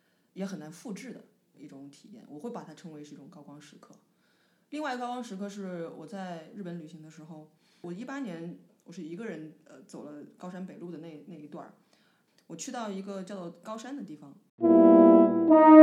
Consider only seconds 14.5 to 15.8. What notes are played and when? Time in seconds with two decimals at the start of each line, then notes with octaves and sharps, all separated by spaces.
14.61 A#2 G3 B3 E4
15.51 D#4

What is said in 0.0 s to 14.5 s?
也很难复制的一种体验。我会把它称为是一种高光时刻。另外高光时刻是我在日本旅行的时候，我一八年我是一个人呃走了高山北路的那那一段儿，我去到一个叫做高山的地方，